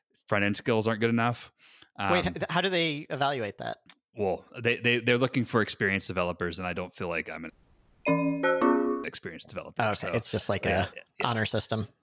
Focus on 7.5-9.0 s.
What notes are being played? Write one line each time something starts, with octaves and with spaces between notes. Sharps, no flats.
E3 C#4 D5 D#7
F#4 C5 A5 E6 F#6
B3 C#4 F4 G#4 C#6 D6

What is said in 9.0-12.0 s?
experienced developer. Oh, okay, so, it's just like yeah, a honor system.